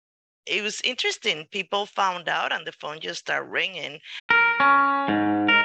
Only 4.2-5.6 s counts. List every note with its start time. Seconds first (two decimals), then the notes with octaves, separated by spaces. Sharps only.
4.30 A#4
4.60 C#4
5.08 G#2
5.48 A#4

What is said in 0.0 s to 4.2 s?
it was interesting. People found out, and the phone just started ringing,